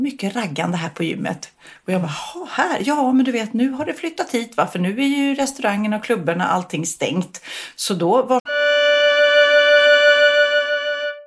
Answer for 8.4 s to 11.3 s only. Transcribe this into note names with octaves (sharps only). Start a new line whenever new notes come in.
D5 F#6